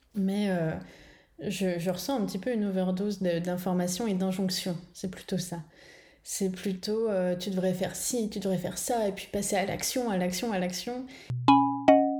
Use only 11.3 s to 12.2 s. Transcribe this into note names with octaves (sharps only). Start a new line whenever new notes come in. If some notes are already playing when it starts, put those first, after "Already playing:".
Already playing: B2
C#4 G#5 B5
C#4 D#5 F#5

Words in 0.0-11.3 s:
Mais euh, je, ressens un petit peu une overdose d'informations et d'injonctions. C'est plutôt ça. C'est plutôt euh, tu devrais faire ci, tu devrais faire ça, et puis passer à l'action, à l'action, à l'action.